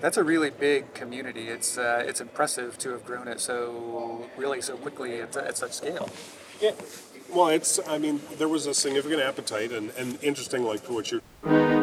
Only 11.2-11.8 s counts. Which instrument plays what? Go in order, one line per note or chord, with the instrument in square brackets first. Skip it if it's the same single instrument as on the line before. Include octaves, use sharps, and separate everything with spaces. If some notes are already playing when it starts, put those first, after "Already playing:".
[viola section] D#3 G#3 B3 D#4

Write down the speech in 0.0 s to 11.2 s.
That's a really big community. It's uh, it's impressive to have grown it so really so quickly at, at such scale. Yeah, well, it's, I mean, there was a significant appetite, and, and interesting, like what you're